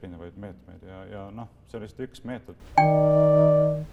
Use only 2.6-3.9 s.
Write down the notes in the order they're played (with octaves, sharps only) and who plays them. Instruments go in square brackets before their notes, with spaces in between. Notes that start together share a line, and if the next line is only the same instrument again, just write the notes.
[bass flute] D#3 [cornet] D5 [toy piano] G5